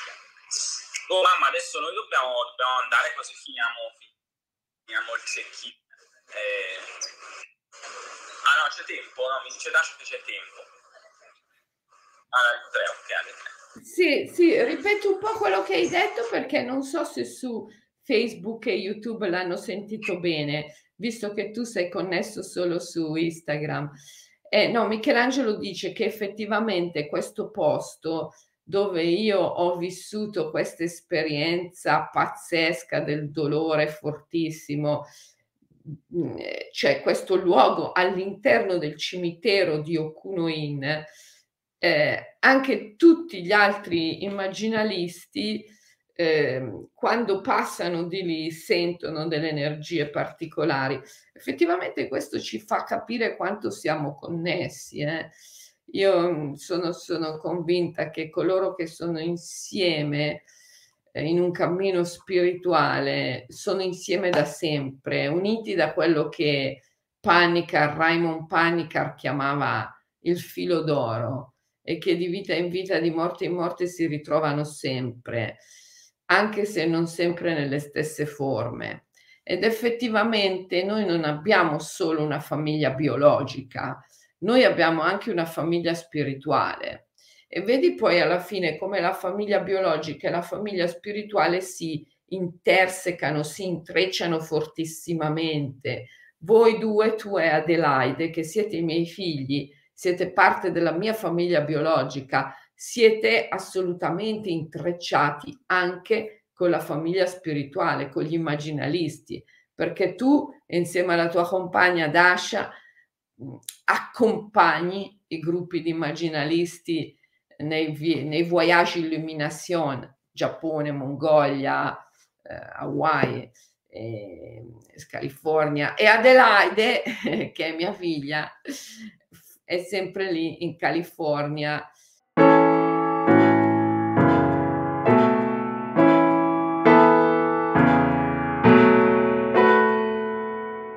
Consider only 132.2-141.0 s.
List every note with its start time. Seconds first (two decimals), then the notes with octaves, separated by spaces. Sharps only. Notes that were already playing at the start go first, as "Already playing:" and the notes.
132.37 E3 C#4 A4 C#5
133.27 A2 E3 C#4 F#4
134.17 F#2 C#3 E3 B3
135.06 B2 A3 F#4 A4 E5
135.96 E3 C#4 E4
136.85 E3 B3 A4 E5
137.75 E2 C#3 E3
138.64 B2 F#3 A3
139.54 A3 F#4 B4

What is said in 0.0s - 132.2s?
Oh mamma, adesso noi dobbiamo, dobbiamo andare così finiamo, finiamo il check-in. Eh... Ah no, c'è tempo, no, mi dice Dash che c'è tempo. Ah, ok. Sì, sì, ripeto un po' quello che hai detto perché non so se su Facebook e YouTube l'hanno sentito bene visto che tu sei connesso solo su Instagram. Eh, no, Michelangelo dice che effettivamente questo posto dove io ho vissuto questa esperienza pazzesca del dolore fortissimo, mm, cioè questo luogo all'interno del cimitero di Okunoin, eh, anche tutti gli altri immaginalisti eh, quando passano di lì sentono delle energie particolari. Effettivamente questo ci fa capire quanto siamo connessi. Eh. Io mm, sono, sono, convinta che coloro che sono insieme eh, in un cammino spirituale sono insieme da sempre, uniti da quello che Panicar, Raymond Panicar chiamava il filo d'oro e che di vita in vita, di morte in morte si ritrovano sempre anche se non sempre nelle stesse forme. Ed effettivamente noi non abbiamo solo una famiglia biologica, noi abbiamo anche una famiglia spirituale. E vedi poi alla fine come la famiglia biologica e la famiglia spirituale si intersecano, si intrecciano fortissimamente. Voi due, tu e Adelaide, che siete i miei figli, siete parte della mia famiglia biologica, siete assolutamente intrecciati anche con la famiglia spirituale, con gli immaginalisti, perché tu insieme alla tua compagna Dasha accompagni i gruppi di immaginalisti nei, nei voyage illumination, Giappone, Mongolia, eh, Hawaii, eh, California e Adelaide, che è mia figlia, è sempre lì in California